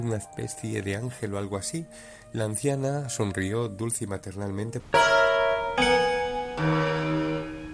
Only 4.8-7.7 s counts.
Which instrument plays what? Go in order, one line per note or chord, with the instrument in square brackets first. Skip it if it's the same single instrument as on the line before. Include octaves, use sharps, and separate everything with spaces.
[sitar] A#4 [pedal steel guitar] C#5 E5 B5
[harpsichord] B3 F#5 [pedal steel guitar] G#5
[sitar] D#2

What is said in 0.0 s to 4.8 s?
una especie de ángel o algo así. La anciana sonrió dulce y maternalmente